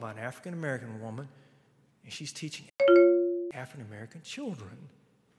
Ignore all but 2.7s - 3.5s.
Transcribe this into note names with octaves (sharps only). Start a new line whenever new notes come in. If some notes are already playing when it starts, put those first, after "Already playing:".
C#5
F4
C#5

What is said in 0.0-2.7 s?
by an African American woman, and she's teaching